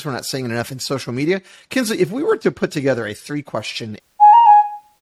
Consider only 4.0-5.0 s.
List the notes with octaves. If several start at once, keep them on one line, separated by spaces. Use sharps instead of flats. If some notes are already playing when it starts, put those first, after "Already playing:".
G#5
A#5
G#5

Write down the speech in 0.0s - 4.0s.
We're not saying it enough in social media. Kinsley, if we were to put together a three question